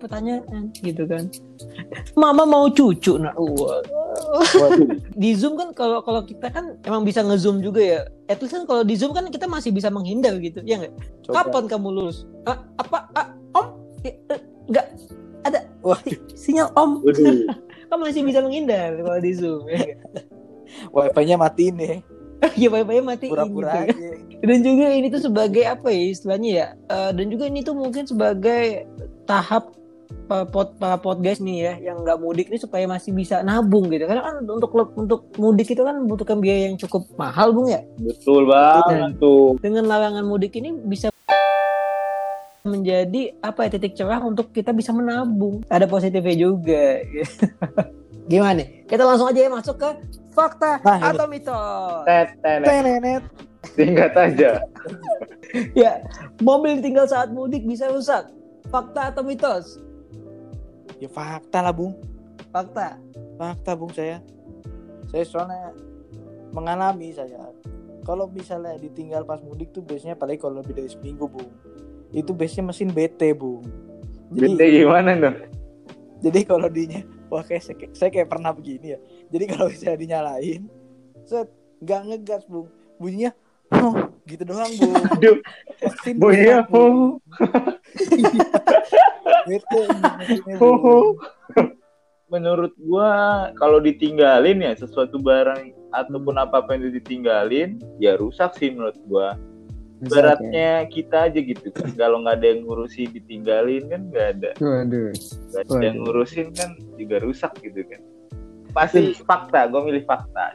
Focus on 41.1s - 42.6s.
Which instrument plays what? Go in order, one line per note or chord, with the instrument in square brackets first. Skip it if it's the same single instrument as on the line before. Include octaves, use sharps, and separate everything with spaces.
[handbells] D5 G5 A5